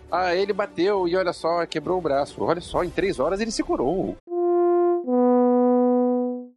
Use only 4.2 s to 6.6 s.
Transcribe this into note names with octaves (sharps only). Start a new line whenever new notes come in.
F4
B3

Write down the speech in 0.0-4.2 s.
Ah, ele bateu e olha só, quebrou o braço. Olha só, em três horas ele se curou.